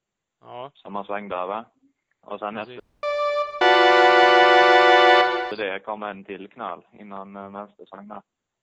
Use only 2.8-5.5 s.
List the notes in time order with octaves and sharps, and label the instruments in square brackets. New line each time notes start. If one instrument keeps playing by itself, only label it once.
[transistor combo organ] D5
F4 F#4 B4 D5 F#5 A5